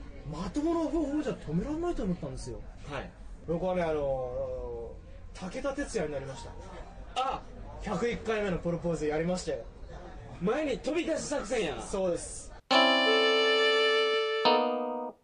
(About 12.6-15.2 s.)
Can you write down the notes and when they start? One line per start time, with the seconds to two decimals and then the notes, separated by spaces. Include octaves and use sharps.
12.71 C4 C#4 E4 D5
13.06 A4
14.45 A#3 B3 D#4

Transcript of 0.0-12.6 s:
まともな方法じゃ止められないと思ったんですよ。はい。僕はねあの武田鉄矢になりました。あ！101回目のプロポーズやりましたよ 前に飛び出す作戦やそうです。